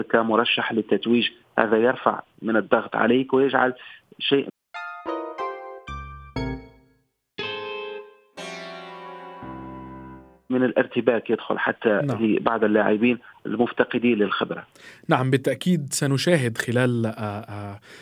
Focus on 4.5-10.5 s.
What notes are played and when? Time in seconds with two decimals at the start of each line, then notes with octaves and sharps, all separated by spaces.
4.74 F5 A5 D#6
5.06 E4 F4 A#4 B4 C#5 D#5
5.38 F4 G4 A4 C5 G5 C6
5.87 C#2 D6 G6
6.36 A1 C3 A4 A#4 G#6 C#7
7.39 G#4 A4 C5
8.37 F3 G3 C4 C#4 F#4 E5
8.88 B5
9.42 C2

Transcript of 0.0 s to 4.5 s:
كمرشح للتتويج هذا يرفع من الضغط عليك ويجعل شيء